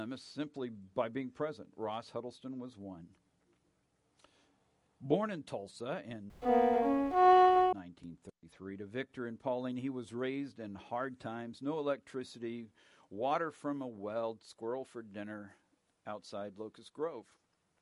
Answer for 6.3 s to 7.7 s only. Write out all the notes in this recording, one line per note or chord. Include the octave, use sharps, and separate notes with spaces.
A#3 B3
C#4
F#4